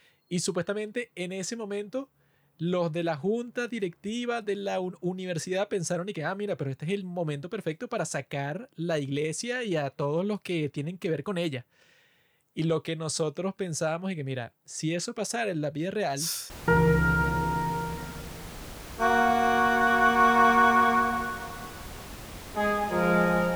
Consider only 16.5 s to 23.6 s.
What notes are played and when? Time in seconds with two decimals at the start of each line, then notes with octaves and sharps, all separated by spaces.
16.68 C#2 B2 D#3 E3 A#4
19.00 A#3 F#4
22.55 G#3 G#4
22.90 F3 G#3 A#4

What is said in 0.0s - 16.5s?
Y supuestamente en ese momento, los de la junta directiva de la un- universidad pensaron y que, ah, mira, pero este es el momento perfecto para sacar la iglesia y a todos los que tienen que ver con ella. Y lo que nosotros pensábamos es que, mira, si eso pasara en la vida real,